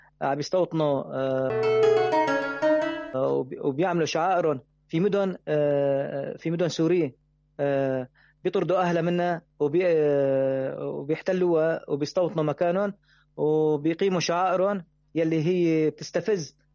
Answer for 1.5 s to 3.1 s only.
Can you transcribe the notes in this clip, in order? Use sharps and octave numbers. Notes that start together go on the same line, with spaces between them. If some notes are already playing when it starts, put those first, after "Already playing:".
Already playing: B2 A3
A4
G#4
F#4
D#4
C#4
C#4
D#4
E4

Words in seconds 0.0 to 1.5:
عم يستوطنوا